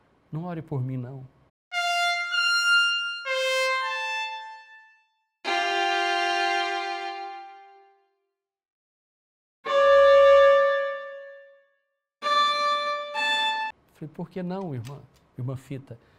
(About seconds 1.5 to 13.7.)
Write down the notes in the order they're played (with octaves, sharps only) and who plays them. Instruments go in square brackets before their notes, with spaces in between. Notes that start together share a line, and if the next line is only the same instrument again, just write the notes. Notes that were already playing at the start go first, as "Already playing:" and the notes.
[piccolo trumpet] F5
F6
C5
A5
[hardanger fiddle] F4 G4
[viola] C#5 D5
[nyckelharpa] D5
A5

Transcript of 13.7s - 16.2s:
falei: Por que não, irmã? Irmã Fita.